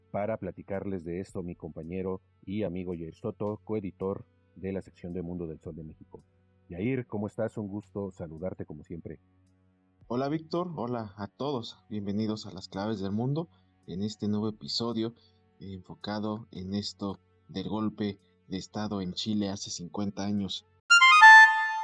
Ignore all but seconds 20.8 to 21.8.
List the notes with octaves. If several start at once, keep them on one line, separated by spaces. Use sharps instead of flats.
F6
C6
D#6
A5